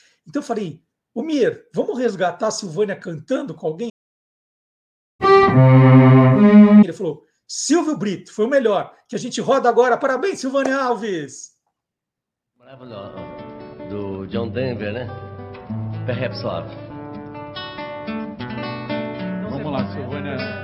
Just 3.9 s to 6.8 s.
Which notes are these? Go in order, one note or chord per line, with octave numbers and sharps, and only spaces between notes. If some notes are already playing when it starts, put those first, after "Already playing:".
G4
C3
G#3